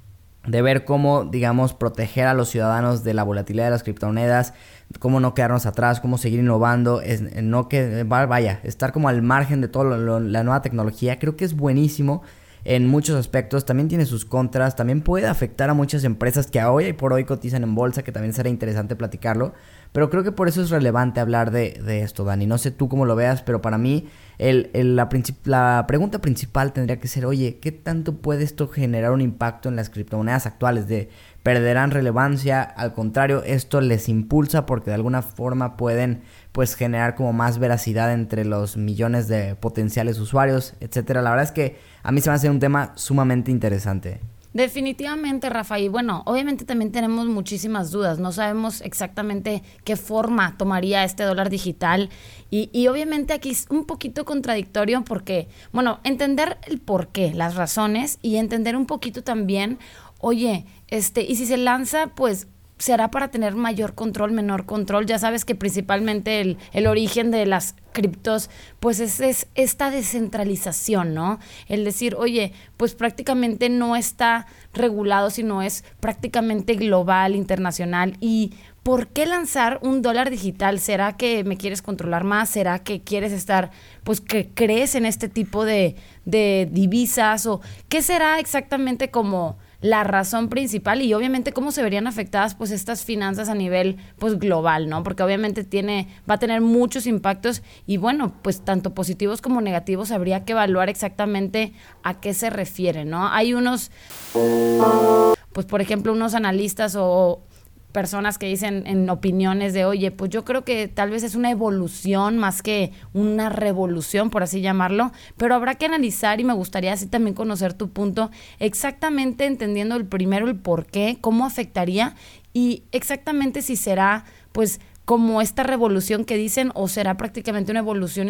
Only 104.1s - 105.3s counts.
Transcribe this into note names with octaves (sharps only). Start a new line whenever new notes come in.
A#2
F3 A3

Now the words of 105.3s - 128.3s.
pues por ejemplo unos analistas o personas que dicen en opiniones de, oye, pues yo creo que tal vez es una evolución más que una revolución, por así llamarlo, pero habrá que analizar y me gustaría así también conocer tu punto, exactamente entendiendo el primero el por qué, cómo afectaría y exactamente si será, pues, como esta revolución que dicen o será prácticamente una evolución